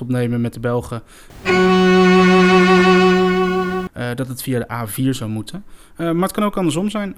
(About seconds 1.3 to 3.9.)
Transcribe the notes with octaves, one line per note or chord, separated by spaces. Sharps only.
F#3 F#4